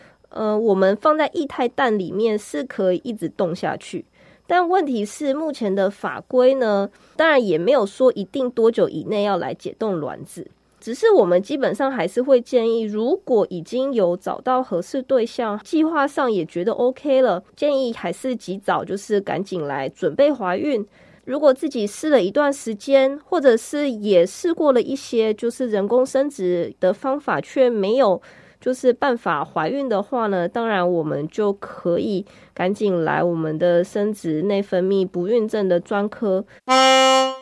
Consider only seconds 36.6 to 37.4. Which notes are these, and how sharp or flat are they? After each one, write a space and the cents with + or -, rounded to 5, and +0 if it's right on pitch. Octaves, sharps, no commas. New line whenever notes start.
C4 +10